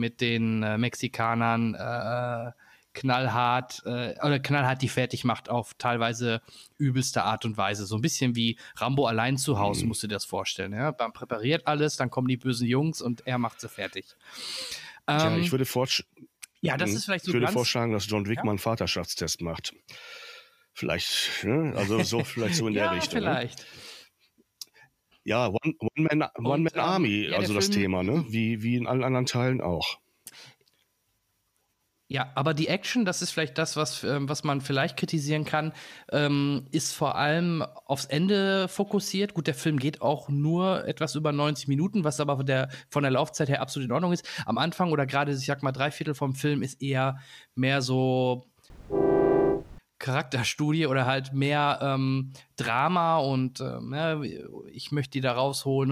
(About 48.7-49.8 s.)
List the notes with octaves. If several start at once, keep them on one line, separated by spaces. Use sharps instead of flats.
D2 C#3 E3 F4 G4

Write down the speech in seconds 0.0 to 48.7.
mit den äh, Mexikanern äh, knallhart äh, oder knallhart die fertig macht auf teilweise übelste Art und Weise. So ein bisschen wie Rambo allein zu Hause, musst du dir das vorstellen. Ja? Man präpariert alles, dann kommen die bösen Jungs und er macht sie fertig. Ähm, ich würde vorsch- ja, das ist vielleicht so ich würde vorschlagen, dass John Wick Ja? mal einen Vaterschaftstest macht. Vielleicht, ne? also so vielleicht so in der ja, Richtung. Ne? Ja, One, One Man, One ähm, Army, ja, also das Film- Thema, ne? Wie, wie in allen anderen Teilen auch. Ja, aber die Action, das ist vielleicht das, was, ähm, was man vielleicht kritisieren kann, ähm, ist vor allem aufs Ende fokussiert. Gut, der Film geht auch nur etwas über 90 Minuten, was aber von der, von der Laufzeit her absolut in Ordnung ist. Am Anfang oder gerade, ich sag mal, drei Viertel vom Film ist eher mehr so